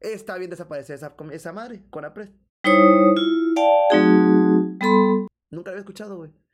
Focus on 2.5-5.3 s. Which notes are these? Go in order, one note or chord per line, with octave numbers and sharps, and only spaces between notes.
G3 D#4 E4 C5 C#5 D#6
E4 F4
D5 F5 G5 A5
F#3 A3 C4 D#4 F#4 G#4
G3 B3 A4 B5 C6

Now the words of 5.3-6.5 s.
Nunca la había escuchado, güey.